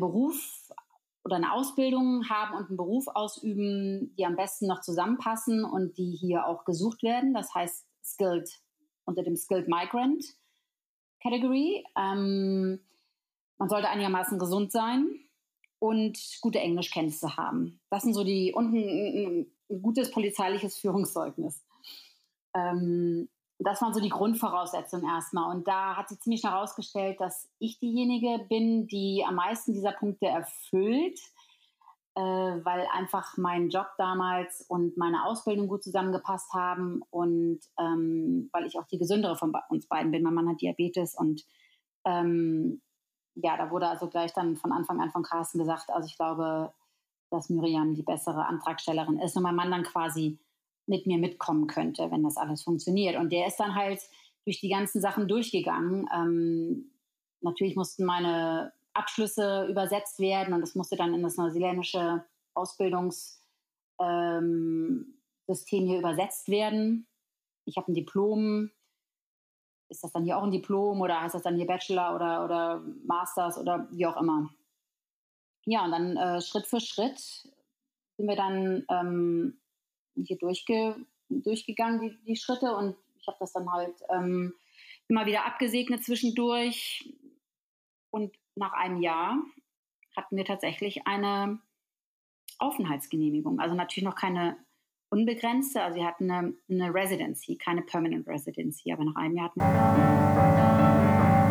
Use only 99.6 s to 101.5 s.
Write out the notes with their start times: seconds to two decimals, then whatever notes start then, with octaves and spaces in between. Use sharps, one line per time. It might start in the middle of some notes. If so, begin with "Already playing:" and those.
Already playing: A1 G2 D3
99.74 A3
99.95 D3
100.16 G2
100.36 A1
100.57 A3
100.78 D3 E5
100.98 G2
101.19 A1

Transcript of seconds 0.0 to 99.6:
Beruf oder eine Ausbildung haben und einen Beruf ausüben, die am besten noch zusammenpassen und die hier auch gesucht werden. Das heißt Skilled unter dem Skilled Migrant Category. Ähm, man sollte einigermaßen gesund sein und gute Englischkenntnisse haben. Das sind so die und ein, ein gutes polizeiliches Führungszeugnis. Ähm, das waren so die Grundvoraussetzungen erstmal. Und da hat sich ziemlich herausgestellt, dass ich diejenige bin, die am meisten dieser Punkte erfüllt, äh, weil einfach mein Job damals und meine Ausbildung gut zusammengepasst haben und ähm, weil ich auch die gesündere von uns beiden bin. Mein Mann hat Diabetes und ähm, ja, da wurde also gleich dann von Anfang an von Carsten gesagt, also ich glaube, dass Miriam die bessere Antragstellerin ist und mein Mann dann quasi mit mir mitkommen könnte, wenn das alles funktioniert. Und der ist dann halt durch die ganzen Sachen durchgegangen. Ähm, natürlich mussten meine Abschlüsse übersetzt werden und das musste dann in das neuseeländische Ausbildungssystem ähm, hier übersetzt werden. Ich habe ein Diplom. Ist das dann hier auch ein Diplom oder heißt das dann hier Bachelor oder, oder Masters oder wie auch immer? Ja, und dann äh, Schritt für Schritt sind wir dann ähm, hier durchge, durchgegangen, die, die Schritte. Und ich habe das dann halt ähm, immer wieder abgesegnet zwischendurch. Und nach einem Jahr hatten wir tatsächlich eine Aufenthaltsgenehmigung. Also natürlich noch keine unbegrenzte, also wir hatten eine, eine Residency, keine Permanent Residency, aber nach einem Jahr hatten